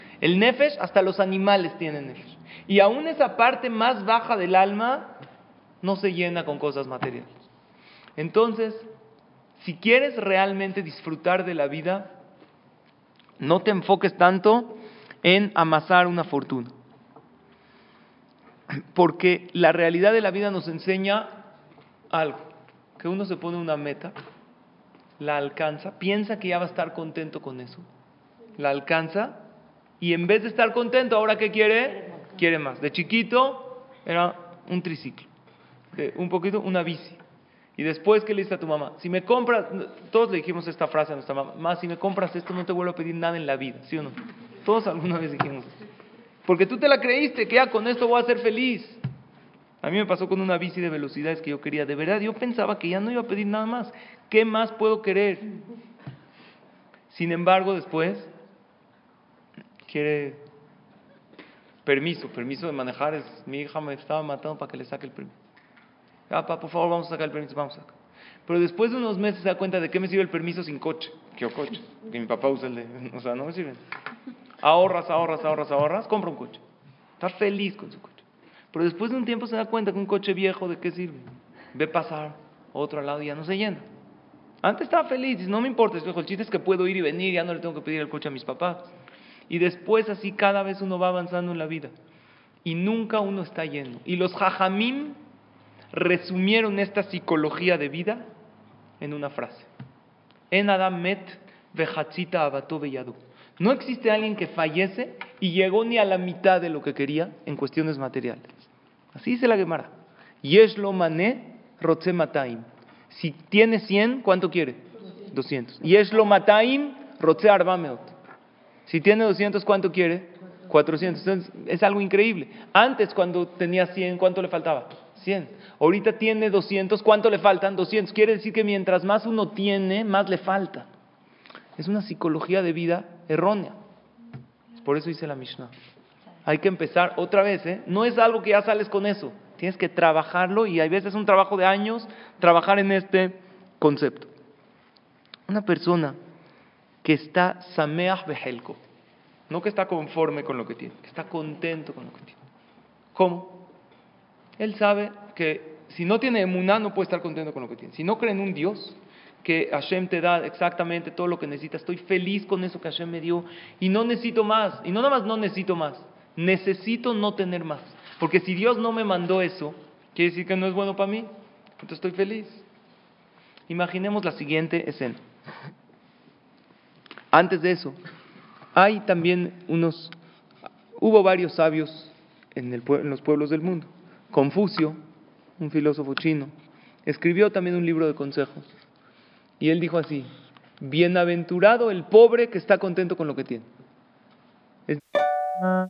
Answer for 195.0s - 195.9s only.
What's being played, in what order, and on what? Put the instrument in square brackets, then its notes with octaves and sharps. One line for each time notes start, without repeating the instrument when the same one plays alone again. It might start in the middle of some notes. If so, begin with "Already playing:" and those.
[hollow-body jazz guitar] D5 F#5
[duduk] F#3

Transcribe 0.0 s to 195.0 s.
El nefesh, hasta los animales tienen nefesh. Y aún esa parte más baja del alma no se llena con cosas materiales. Entonces, si quieres realmente disfrutar de la vida, no te enfoques tanto en amasar una fortuna. Porque la realidad de la vida nos enseña algo, que uno se pone una meta, la alcanza, piensa que ya va a estar contento con eso, la alcanza, y en vez de estar contento, ahora qué quiere? Quiere más. De chiquito era un triciclo, un poquito una bici. Y después, ¿qué le dice a tu mamá? Si me compras, todos le dijimos esta frase a nuestra mamá, si me compras esto no te vuelvo a pedir nada en la vida, ¿sí o no? Todos alguna vez dijimos esto. Porque tú te la creíste, que ya con esto voy a ser feliz. A mí me pasó con una bici de velocidades que yo quería. De verdad, yo pensaba que ya no iba a pedir nada más. ¿Qué más puedo querer? Sin embargo, después quiere Permiso, permiso de manejar es, mi hija me estaba matando para que le saque el permiso. Ah, papá, por favor, vamos a sacar el permiso, vamos a sacar. Pero después de unos meses se da cuenta de qué me sirve el permiso sin coche. ¿Qué coche? Que mi papá usa el de... O sea, no me sirve. Ahorras, ahorras, ahorras, ahorras, compra un coche. Está feliz con su coche. Pero después de un tiempo se da cuenta que un coche viejo, ¿de qué sirve? Ve pasar otro al lado y ya no se llena. Antes estaba feliz, dice, no me importa, el chiste es que puedo ir y venir, ya no le tengo que pedir el coche a mis papás. Y después así cada vez uno va avanzando en la vida. Y nunca uno está lleno. Y los jajamim resumieron esta psicología de vida en una frase. En Adam met abato No existe alguien que fallece y llegó ni a la mitad de lo que quería en cuestiones materiales. Así dice la Gemara. Yeshlo mané rotze mataim. Si tiene 100, ¿cuánto quiere? 200. Yeshlo mataim rotze. Si tiene 200, ¿cuánto quiere? 400. Entonces, es algo increíble. Antes, cuando tenía 100, ¿cuánto le faltaba? 100. Ahorita tiene 200, ¿cuánto le faltan? 200. Quiere decir que mientras más uno tiene, más le falta. Es una psicología de vida errónea. Por eso dice la Mishnah. Hay que empezar otra vez, ¿eh? No es algo que ya sales con eso. Tienes que trabajarlo y hay veces un trabajo de años trabajar en este concepto. Una persona que está sameach behelko, no que está conforme con lo que tiene, que está contento con lo que tiene. ¿Cómo? Él sabe que si no tiene emuná no puede estar contento con lo que tiene. Si no cree en un Dios, que Hashem te da exactamente todo lo que necesitas, estoy feliz con eso que Hashem me dio y no necesito más. Y no nada más no necesito más, necesito no tener más. Porque si Dios no me mandó eso, quiere decir que no es bueno para mí. Entonces estoy feliz. Imaginemos la siguiente escena. Antes de eso, hay también unos, hubo varios sabios en, los pueblos del mundo. Confucio, un filósofo chino, escribió también un libro de consejos. Y él dijo así, bienaventurado el pobre que está contento con lo que tiene. Es